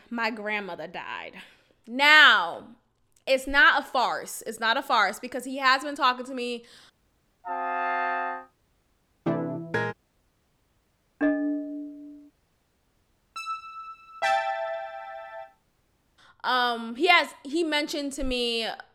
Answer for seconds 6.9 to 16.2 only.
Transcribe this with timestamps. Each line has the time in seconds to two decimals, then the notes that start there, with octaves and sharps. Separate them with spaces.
7.47 C4 F#4 F5 A5 D#6
9.26 C3 E3 A3 D4 E4
9.74 A#2 G#3 A#4 G#6
11.21 D4 A4 D#5
13.36 E6
14.22 E5 G5 A5 A6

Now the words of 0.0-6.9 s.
My grandmother died. Now, it's not a farce. It's not a farce because he has been talking to me.